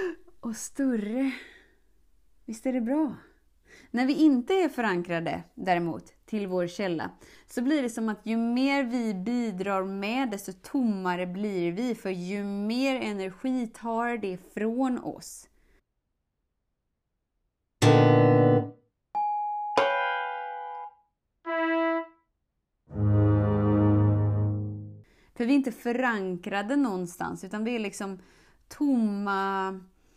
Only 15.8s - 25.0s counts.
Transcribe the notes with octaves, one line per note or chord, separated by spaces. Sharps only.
A#2 D3 D#3 B3
G#5
B4 C#5 F5 G5
E4
D#2 G#2